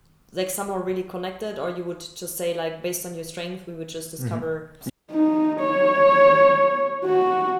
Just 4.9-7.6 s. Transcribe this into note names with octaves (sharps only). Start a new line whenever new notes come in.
D#4
C#5
F#4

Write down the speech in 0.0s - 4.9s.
like somehow really connected or you would just say like based on your strength we would just mm-hmm. discover mm-hmm.